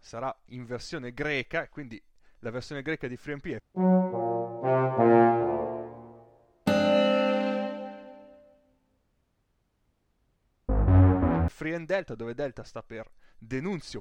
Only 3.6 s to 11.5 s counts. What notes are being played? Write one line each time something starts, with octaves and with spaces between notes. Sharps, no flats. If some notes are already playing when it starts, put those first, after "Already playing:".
F#3
A#2
C3
A#2
D2
G#3 C4 D4
G#1
F#2
E2